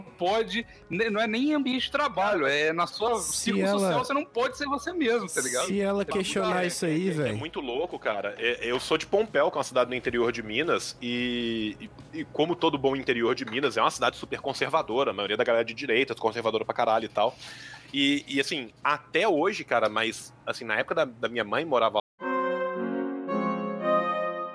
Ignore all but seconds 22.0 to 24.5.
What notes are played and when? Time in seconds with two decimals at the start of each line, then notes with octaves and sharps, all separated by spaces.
22.22 F#3 C4 C5
22.75 F#3 A#3 C#4
23.28 F3 G#3 C4 C#5
23.81 F3 C4 D#5